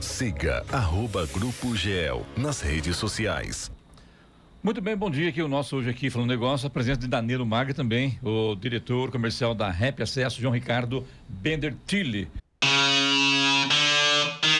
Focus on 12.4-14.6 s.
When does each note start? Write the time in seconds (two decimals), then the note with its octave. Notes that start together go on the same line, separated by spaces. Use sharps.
12.63 C#3
13.71 D3
14.44 D#3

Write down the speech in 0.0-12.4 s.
Siga arroba Grupo GEL nas redes sociais. Muito bem, bom dia aqui o nosso hoje aqui falando negócio, a presença de Danilo Magri também, o diretor comercial da Rap Acesso, João Ricardo Bender Tille.